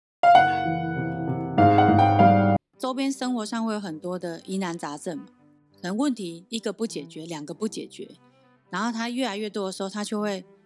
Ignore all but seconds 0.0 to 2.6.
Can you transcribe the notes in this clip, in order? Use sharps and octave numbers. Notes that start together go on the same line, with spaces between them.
F5
F#1 F#5
E3
C3
C3
G#2 F5
F#5
G#2
G5
G3 F5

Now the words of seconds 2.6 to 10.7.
周边生活上会有很多的疑难杂症嘛，可能问题一个不解决，两个不解决，然后他越来越多的时候，他就会